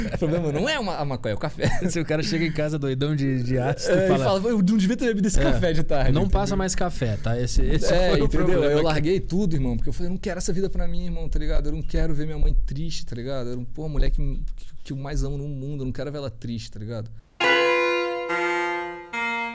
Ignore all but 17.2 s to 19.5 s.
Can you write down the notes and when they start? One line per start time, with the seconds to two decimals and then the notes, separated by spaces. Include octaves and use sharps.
17.41 F4 B4 G#5
18.29 F3
19.13 A#3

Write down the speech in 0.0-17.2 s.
o problema não é uma, a maconha, é o café. Se o cara chega em casa doidão de, de ácido É, e fala. fala, eu não devia ter bebido esse É, café de tarde. Não entendeu? passa mais café, tá? Esse, esse é, foi o entendeu? problema. Eu larguei tudo, irmão, porque eu falei, eu não quero essa vida pra mim, irmão, tá ligado? Eu não quero ver minha mãe triste, tá ligado? Eu pô, a mulher que, que, que eu mais amo no mundo, eu não quero ver ela triste, tá ligado?